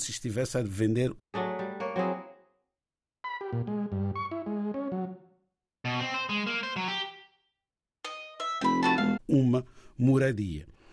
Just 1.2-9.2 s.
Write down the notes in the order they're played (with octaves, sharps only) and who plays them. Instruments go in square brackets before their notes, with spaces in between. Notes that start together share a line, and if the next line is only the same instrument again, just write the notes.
[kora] F#3 A3 D4 G#4
G3
A#3 C#5
F#3 C4 E4 G#4
[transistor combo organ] B5
G4
A#2
G#3
G2
C#6
E4
G#3
C#4
F#3
[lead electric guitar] B2
C4
C5
G#3
A#3
C5
F#3
G4
[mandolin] D#5
E5
[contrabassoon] F1 [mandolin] G5 B5
[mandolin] A3 F#4 A5
[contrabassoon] E1 [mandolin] F5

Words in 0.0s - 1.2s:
se estivesse a vender